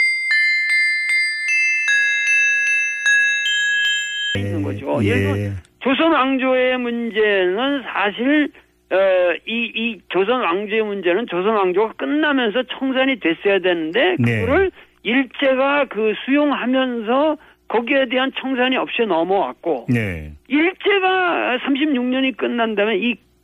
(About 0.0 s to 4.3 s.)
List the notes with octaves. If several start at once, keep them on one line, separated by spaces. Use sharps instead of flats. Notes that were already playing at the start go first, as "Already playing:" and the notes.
Already playing: C7
A6
C7
C7
E7
G#6
E7
E7
G#6
G7
G7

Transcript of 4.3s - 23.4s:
예. 있는 거죠. 예를 들면 예. 조선 왕조의 문제는 사실 어, 이, 이 조선 왕조의 문제는 조선 왕조가 끝나면서 청산이 됐어야 되는데 네. 그거를 일제가 그 수용하면서 거기에 대한 청산이 없이 넘어왔고 네. 일제가 36년이 끝난 다음에 이,